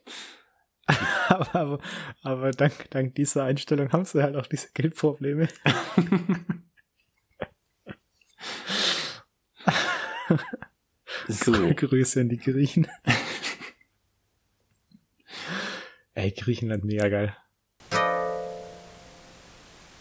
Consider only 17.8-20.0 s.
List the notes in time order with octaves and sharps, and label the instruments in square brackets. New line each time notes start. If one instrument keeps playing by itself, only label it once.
[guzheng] F3 A4 B4 D5 D#5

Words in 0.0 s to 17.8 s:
aber, aber, aber dank, dank dieser Einstellung haben sie halt auch diese Geldprobleme. so. Grüße an die Griechen. Ey, Griechenland mega geil.